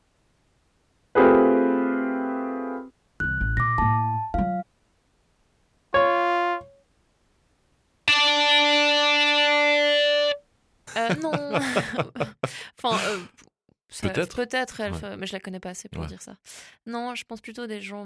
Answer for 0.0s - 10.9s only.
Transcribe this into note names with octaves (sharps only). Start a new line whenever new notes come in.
A3 C4 F4 G4 G#4 B4
C2 E3 F#6
A1
A#2 D6 A#6
A2 A#3 A5
F#3 F4 F5
F4 C#5
D5 A5